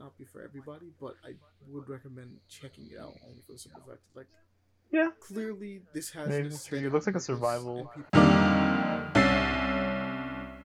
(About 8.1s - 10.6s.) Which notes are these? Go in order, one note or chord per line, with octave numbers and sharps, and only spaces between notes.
F2 D3 D#3 G3 A#3 D6
C2 C#4 E6 A6 C7